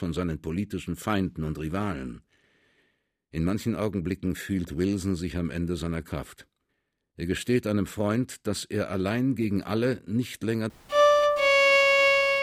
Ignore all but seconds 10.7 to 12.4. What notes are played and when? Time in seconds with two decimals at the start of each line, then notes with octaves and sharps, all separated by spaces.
10.92 D5
11.39 C#5